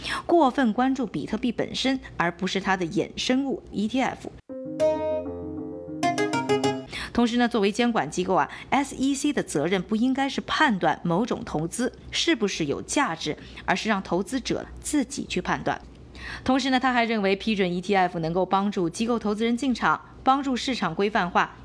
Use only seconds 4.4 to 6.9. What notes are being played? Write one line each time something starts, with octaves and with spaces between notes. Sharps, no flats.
C4
D#3
F2 D#4
F2
C4
F2
D#3
F2
C4
D#3
C3 F4
D#4 G#4
C3 A#4
C3 G#4
C3 G#4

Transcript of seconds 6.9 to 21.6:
同时呢，作为监管机构啊，SEC 的责任不应该是判断某种投资是不是有价值，而是让投资者自己去判断。同时呢，他还认为批准 ETF 能够帮助机构投资人进场，帮助市场规范化。